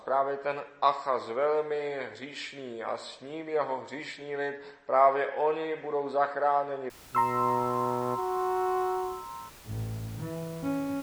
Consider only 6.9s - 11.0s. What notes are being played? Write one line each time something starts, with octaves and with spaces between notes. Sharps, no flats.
B2 A#5 C6 E6
F#4
A1
E3
C#4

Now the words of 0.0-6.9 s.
právě ten Achaz velmi hříšný a s ním jeho hříšný lid, právě oni budou zachráněni